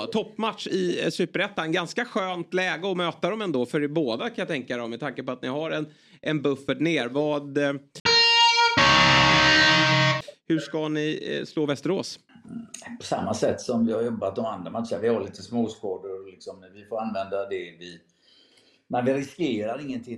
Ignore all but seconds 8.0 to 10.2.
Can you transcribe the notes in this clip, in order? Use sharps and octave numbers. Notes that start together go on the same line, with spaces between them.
A#4
D#4 C#5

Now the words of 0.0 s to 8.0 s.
Toppmatch i eh, Superettan. Ganska skönt läge att möta dem ändå för er båda kan jag tänka dem. Med tanke på att ni har en, en buffert ner. Vad, eh,